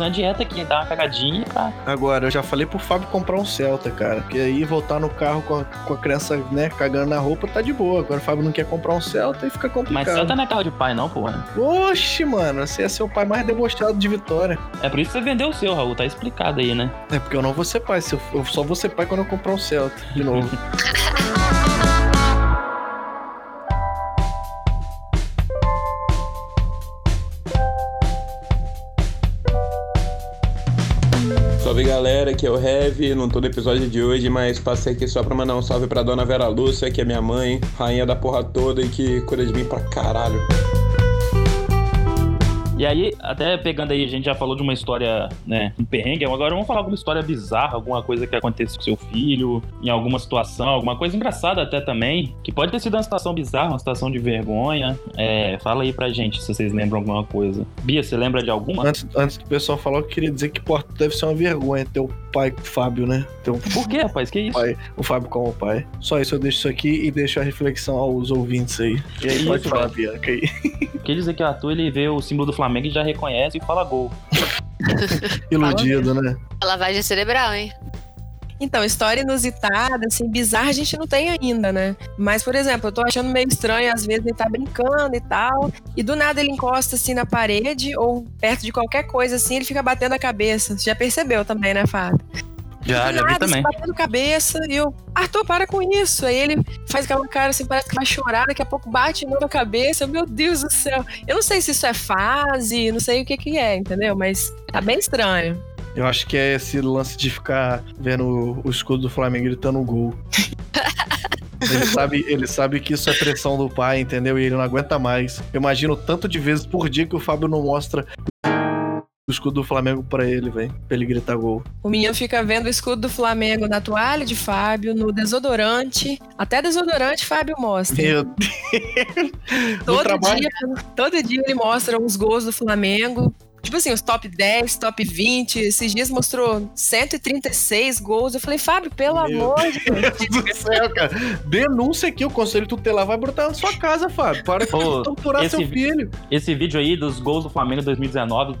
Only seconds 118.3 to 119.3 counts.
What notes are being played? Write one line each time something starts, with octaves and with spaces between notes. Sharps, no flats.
A2 D#3 A#3 D#4 G#4 G5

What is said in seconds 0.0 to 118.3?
uma dieta aqui, dar uma cagadinha pra. Agora, eu já falei pro Fábio comprar um Celta, cara. Porque aí voltar no carro com a, com a criança, né, cagando na roupa, tá de boa. Agora o Fábio não quer comprar um Celta e fica Mas complicado. Celta não é carro de pai, não, porra. Oxe, mano, você é seu pai mais debochado de Vitória. É por isso que você vendeu o seu, Raul, tá explicado aí, né? É porque eu não vou ser pai. Eu só vou ser pai quando eu comprar um Celta de novo. galera, aqui é o Heavy, não tô no episódio de hoje, mas passei aqui só pra mandar um salve pra dona Vera Lúcia, que é minha mãe, rainha da porra toda e que cuida de mim pra caralho. E aí, até pegando aí, a gente já falou de uma história, né, um perrengue, agora vamos falar alguma história bizarra, alguma coisa que aconteceu com seu filho, em alguma situação, alguma coisa engraçada até também, que pode ter sido uma situação bizarra, uma situação de vergonha. É, fala aí pra gente se vocês lembram alguma coisa. Bia, você lembra de alguma? Antes, antes do pessoal falar, eu queria dizer que, pô, deve ser uma vergonha ter o pai com o Fábio, né? Um Por quê, rapaz? Que isso? pai, o Fábio como pai. Só isso eu deixo isso aqui e deixo a reflexão aos ouvintes aí. Que isso, Pode falar? Bianca aí. Quer dizer que o Arthur ele vê o símbolo do Flamengo e já reconhece e fala gol. Iludido, né? Lavagem cerebral, hein? Então, história inusitada, assim, bizarra a gente não tem ainda, né? Mas, por exemplo, eu tô achando meio estranho, às vezes ele tá brincando e tal, e do nada ele encosta assim na parede ou perto de qualquer coisa assim, ele fica batendo a cabeça. Você já percebeu também, né, Fábio? Já, Do já vi nada, também. assim, batendo cabeça, e eu, Arthur, para com isso. Aí ele faz aquela cara assim, parece que vai chorar, daqui a pouco bate na cabeça. Meu Deus do céu. Eu não sei se isso é fase, não sei o que que é, entendeu? Mas tá bem estranho. Eu acho que é esse lance de ficar vendo o, escudo do Flamengo gritando gol. Ele sabe, ele sabe que isso é pressão do pai, entendeu? E ele não aguenta mais. Eu imagino tanto de vezes por dia que o Fábio não mostra o